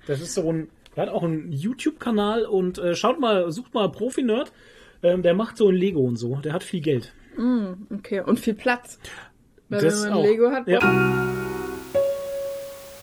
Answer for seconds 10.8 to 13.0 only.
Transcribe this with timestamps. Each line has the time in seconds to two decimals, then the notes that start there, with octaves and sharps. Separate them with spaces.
10.81 C2 F#4 F6 D#7
11.95 C#5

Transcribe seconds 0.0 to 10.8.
Das ist so ein, der hat auch einen YouTube-Kanal und äh, schaut mal, sucht mal Profi-Nerd. Ähm, der macht so ein Lego und so. Der hat viel Geld. Okay, und viel Platz. Weil Das wenn man auch. Lego hat, Ja.